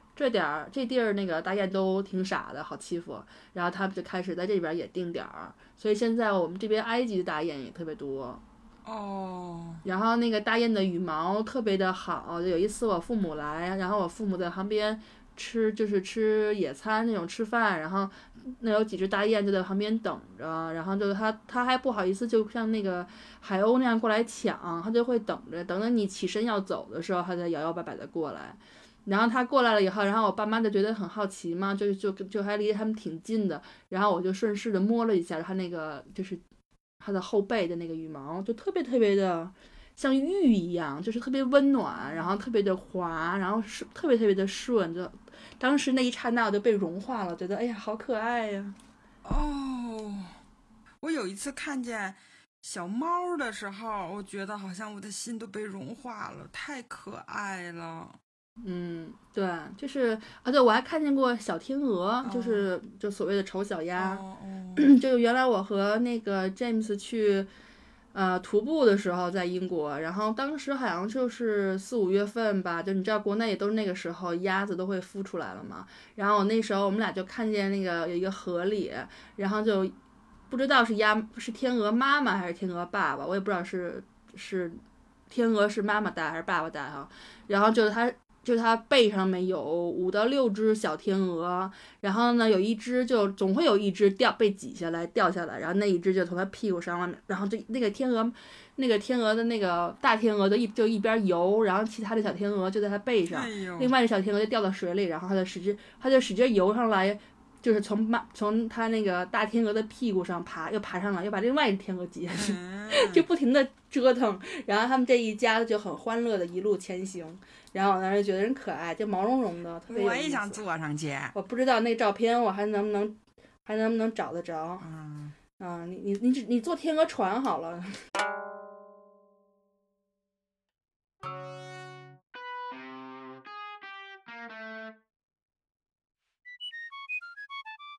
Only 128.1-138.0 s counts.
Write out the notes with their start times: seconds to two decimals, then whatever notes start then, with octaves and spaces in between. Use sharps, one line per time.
128.15 G3 G#3
131.23 C#3 F#3 F#4 D#6 E6
132.36 B4
132.72 C3
133.47 G#4
133.83 G4
134.28 A#3
134.50 A3
136.46 B6
136.60 F#7
136.72 A#6
136.91 C#6
137.09 D#7
137.21 F6
137.36 G#6
137.49 C#6
137.65 A5
137.79 D6